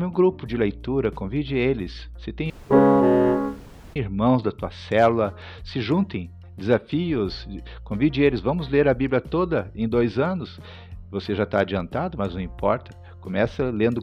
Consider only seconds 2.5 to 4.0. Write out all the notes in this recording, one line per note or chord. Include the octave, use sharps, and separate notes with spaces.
C#3 G#3 C#4 G#4 B4
B2